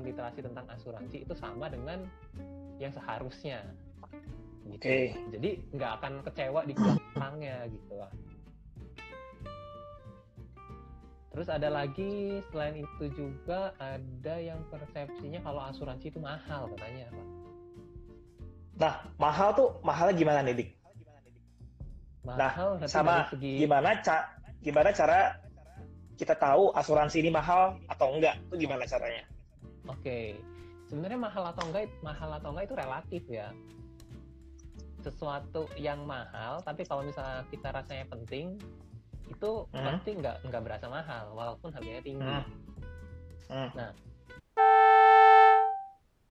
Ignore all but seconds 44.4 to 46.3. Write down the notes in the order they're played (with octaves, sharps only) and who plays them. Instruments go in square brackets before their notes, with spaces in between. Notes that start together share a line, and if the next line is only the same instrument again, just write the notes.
[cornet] A4 [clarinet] G5